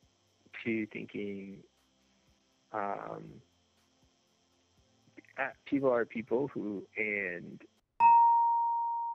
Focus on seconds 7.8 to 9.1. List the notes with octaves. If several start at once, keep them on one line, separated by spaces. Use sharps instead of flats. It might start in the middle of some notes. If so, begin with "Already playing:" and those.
A#5